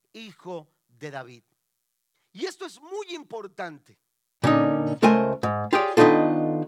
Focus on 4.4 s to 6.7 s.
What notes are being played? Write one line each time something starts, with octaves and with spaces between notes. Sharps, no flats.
A#2 D3 C#4 D#4
C#2 A3 A#4 C5 G#5
G#2
F4 G4 G#4 C#5 D5
D#3 B3 D4 D#4 F4 A4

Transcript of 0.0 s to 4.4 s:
Hijo de David. Y esto es muy importante.